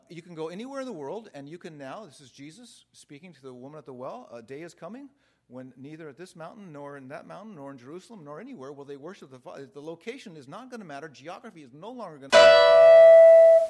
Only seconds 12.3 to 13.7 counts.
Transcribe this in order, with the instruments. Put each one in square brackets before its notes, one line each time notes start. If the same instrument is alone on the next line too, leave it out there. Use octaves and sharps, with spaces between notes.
[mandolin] B4 D5 E5